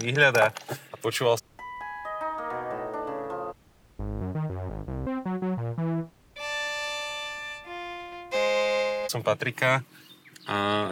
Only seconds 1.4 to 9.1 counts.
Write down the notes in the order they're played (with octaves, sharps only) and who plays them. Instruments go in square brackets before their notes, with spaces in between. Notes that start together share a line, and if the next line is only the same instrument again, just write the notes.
[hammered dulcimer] B5
G#5
D#5
D#4
A#3
B2
A2
D4
C#3
F3
[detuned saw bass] G#1
F#2
D#3
F#2
G#1
C2
C4
F#3
F#3
A#2
E3
[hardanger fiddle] D5 A5
F4
G#3 C5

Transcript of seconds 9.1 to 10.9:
som Patrika a